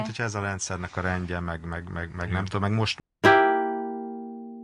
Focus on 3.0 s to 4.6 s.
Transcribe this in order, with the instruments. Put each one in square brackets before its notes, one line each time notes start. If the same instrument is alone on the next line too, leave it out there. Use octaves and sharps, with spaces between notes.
[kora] A#3 E4 G4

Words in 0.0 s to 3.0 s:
mint hogy ez a rendszernek a rendje, meg, meg, meg, meg nem tudom, meg most,